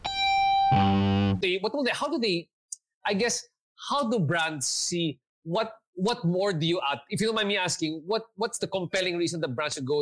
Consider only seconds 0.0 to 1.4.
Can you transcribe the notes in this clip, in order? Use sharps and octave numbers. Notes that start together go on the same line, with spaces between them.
G5
C#2 G2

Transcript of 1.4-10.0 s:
They what do they? How do they? I guess how do brands see what what more do you add? If you don't mind me asking, what what's the compelling reason the brand should go